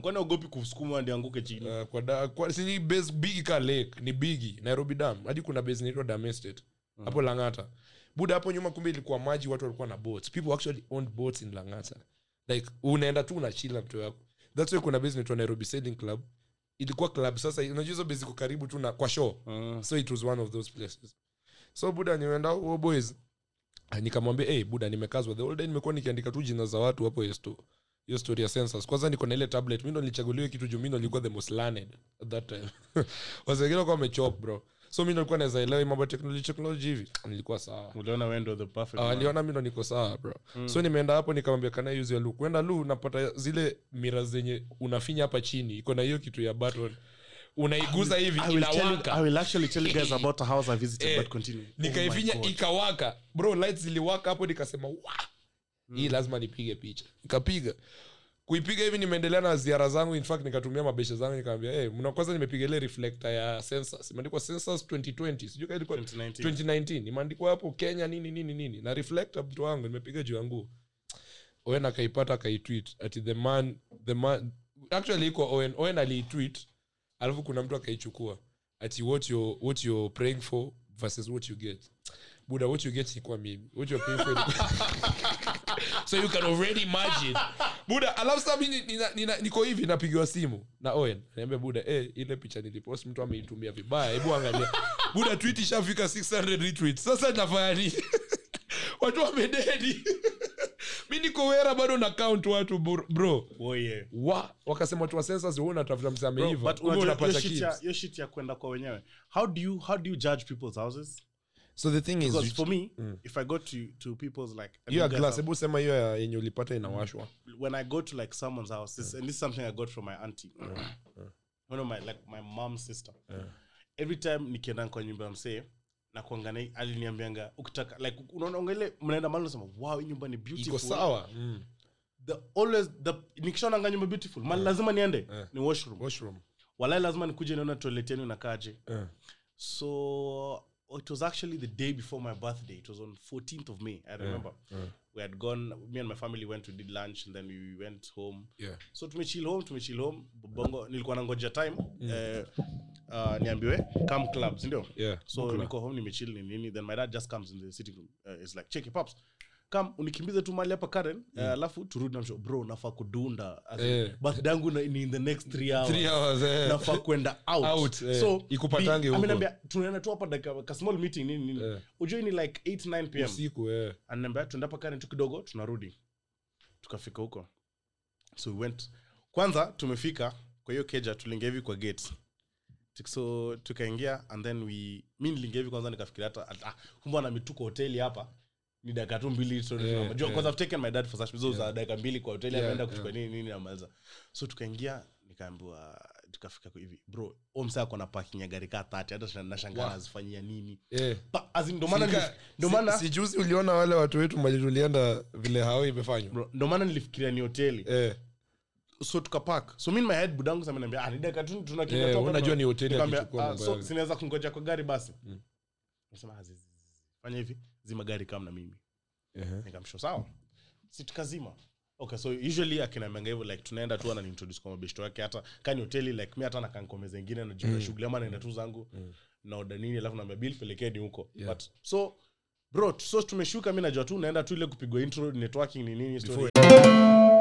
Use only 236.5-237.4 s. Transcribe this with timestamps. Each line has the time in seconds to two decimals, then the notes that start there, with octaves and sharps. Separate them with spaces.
236.56 C3
236.63 F3
236.70 C4
236.77 D3
236.84 A3